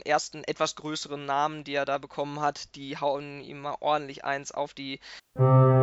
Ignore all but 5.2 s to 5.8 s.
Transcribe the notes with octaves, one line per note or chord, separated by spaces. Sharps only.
C3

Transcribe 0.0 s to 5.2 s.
ersten etwas größeren Namen, die er da bekommen hat, die hauen ihm mal ordentlich eins auf die,